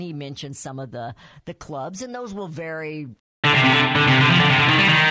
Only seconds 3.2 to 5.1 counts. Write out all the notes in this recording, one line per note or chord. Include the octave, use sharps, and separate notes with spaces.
D3
C3
C3
D3
D3
C3
D3
F3
D3
C3
D3
D#3
G3
D#3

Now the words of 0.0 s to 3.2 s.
he mentioned some of the, the clubs, and those will vary